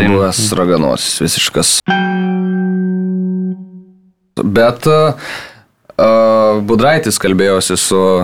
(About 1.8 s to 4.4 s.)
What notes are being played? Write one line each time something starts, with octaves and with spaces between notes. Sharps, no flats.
F#3 G5